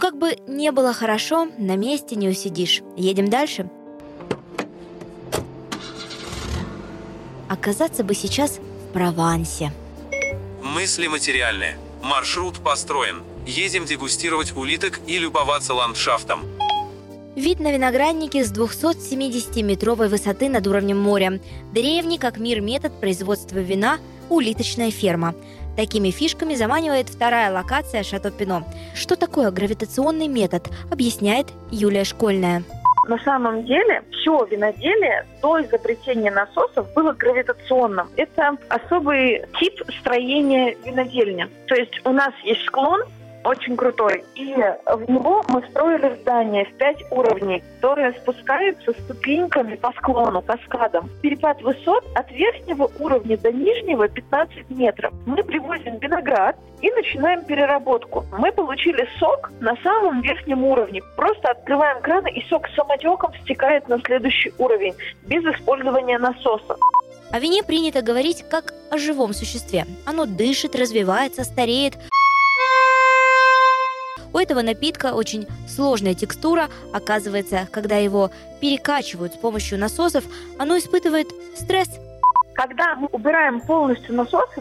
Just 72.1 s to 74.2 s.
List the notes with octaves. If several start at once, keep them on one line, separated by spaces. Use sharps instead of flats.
C#6
C5